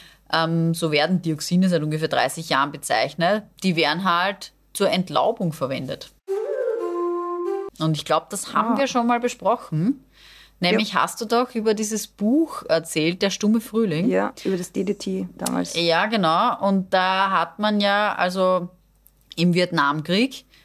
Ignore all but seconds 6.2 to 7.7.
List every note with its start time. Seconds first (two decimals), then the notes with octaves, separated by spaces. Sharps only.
6.28 G4
6.37 A4
6.45 D5
6.54 C5
6.62 A#4
6.70 A4
6.79 F4
7.45 G4